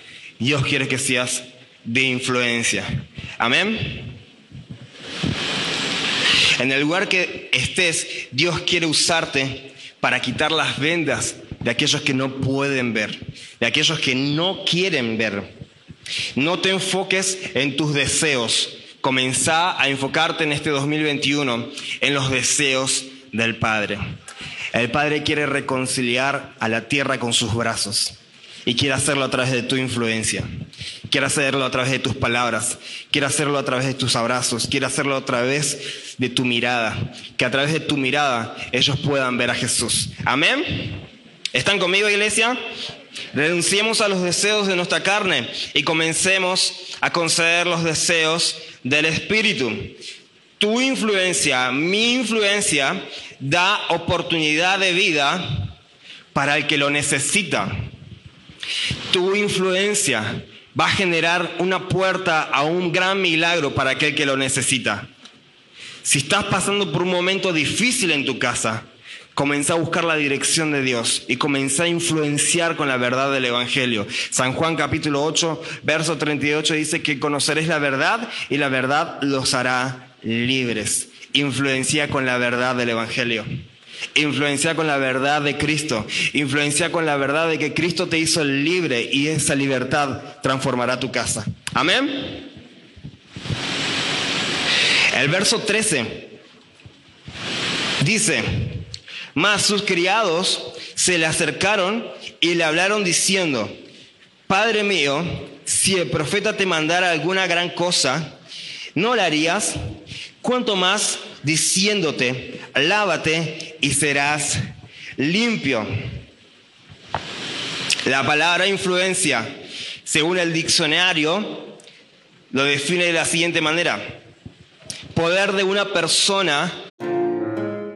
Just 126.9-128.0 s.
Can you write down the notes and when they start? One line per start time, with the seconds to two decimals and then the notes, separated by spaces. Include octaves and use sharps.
127.00 A#2 D3 F3 F4
127.34 A2
127.57 G#3